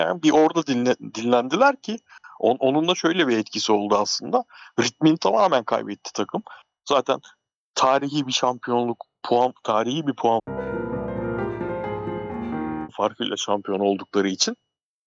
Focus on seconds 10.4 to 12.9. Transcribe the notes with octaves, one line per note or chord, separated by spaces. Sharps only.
C2 A#4
B4
A#4
A#2 F3
C2 B4
C5
A#2 F3
A#4
G#2 G4
F3
C5
G#2 G#4
F3
D#2
D#3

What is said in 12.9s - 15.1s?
farkıyla şampiyon oldukları için